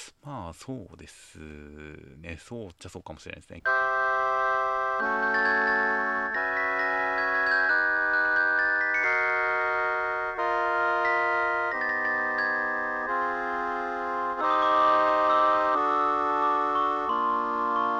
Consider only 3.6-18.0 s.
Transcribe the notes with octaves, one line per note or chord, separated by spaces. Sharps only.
G4 C5 E5 G6
A3 C#4 F#4 A4 G6
G6
A6
G#6
A6
C#4 F#4 B4 E5 G#5 A#6
B6
A#6
G#6
G#6
G#6
G6
D#4 G4 B4 F#6
F#6
F#6
G6
A6
B6
C#7
F#4 A#4 D#5 C7
F4 A#4 D#5
B6
B3 D#4 G4 C5 A#6
A6
A#6
A6
G#6
C4 F4 G#4 C5
D#4 G4 C5 D#5 E6
D#6
D6
D#6
D6
E6
D#6
D4 F#4 A4
D6
C#6
A#3 D4 F4 C6
C#6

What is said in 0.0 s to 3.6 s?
まあ、そうですね。そうっちゃそうかもしれないですね。